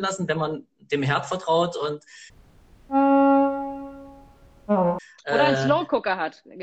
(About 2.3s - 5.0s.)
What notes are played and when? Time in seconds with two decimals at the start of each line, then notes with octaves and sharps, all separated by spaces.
2.92 C#4
4.69 G#3
4.76 F#3
4.83 F3